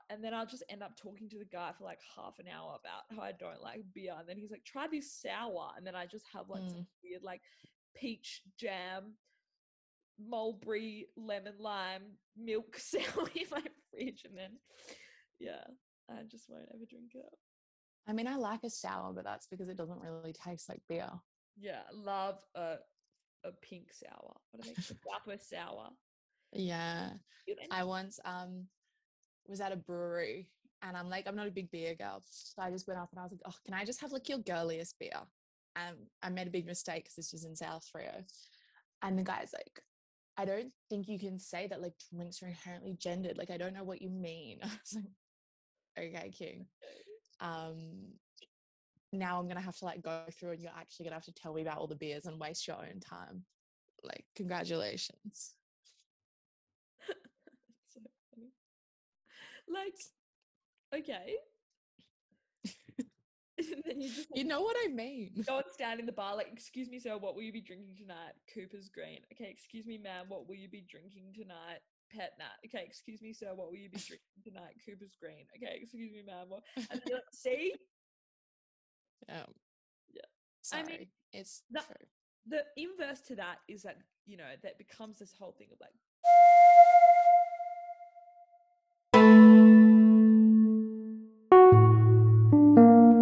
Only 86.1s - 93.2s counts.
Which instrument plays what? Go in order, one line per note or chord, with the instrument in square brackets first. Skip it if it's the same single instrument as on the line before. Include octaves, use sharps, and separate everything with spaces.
[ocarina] F5
[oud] A3 B4
[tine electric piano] F#4
A2
D4
A#3